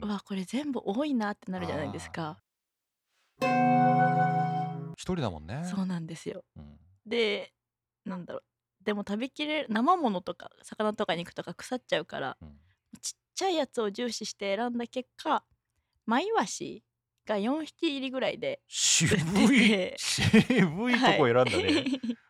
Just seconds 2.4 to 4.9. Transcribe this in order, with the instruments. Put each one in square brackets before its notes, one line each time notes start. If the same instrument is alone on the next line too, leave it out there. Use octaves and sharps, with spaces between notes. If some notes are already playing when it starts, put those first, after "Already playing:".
[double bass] C#3 E3 [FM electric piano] B3 [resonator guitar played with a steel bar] C5 [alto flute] F#5